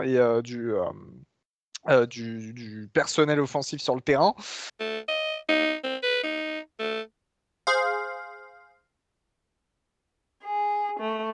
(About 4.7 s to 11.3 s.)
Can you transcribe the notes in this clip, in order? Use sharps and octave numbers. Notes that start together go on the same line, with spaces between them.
A3
D#5
D#4
C4
B4
D#4
A3
G#4 C5 F5
G#4
A3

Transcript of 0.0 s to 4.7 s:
et du, du, personnel offensif sur le terrain.